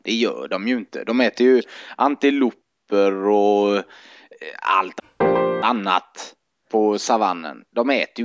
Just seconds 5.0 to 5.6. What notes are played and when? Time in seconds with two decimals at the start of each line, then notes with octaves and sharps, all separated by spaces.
5.20 F3 A#3 D4 G4 C5
5.35 G4 C5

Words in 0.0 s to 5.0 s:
Det gör de ju inte. De äter ju antiloper och eh, allt